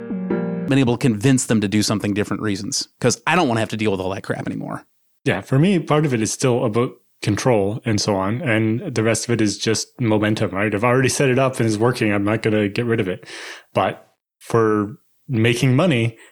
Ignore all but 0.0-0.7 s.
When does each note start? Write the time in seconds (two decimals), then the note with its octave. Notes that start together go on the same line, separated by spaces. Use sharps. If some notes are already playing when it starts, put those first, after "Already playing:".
Already playing: A#2 G3 A#3
0.10 F#3
0.30 A#2 F3 G3 A#3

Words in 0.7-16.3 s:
been able to convince them to do something different reasons because I don't want to have to deal with all that crap anymore. Yeah, for me, part of it is still about control and so on, and the rest of it is just momentum. Right? I've already set it up and it's working. I'm not going to get rid of it. But for making money,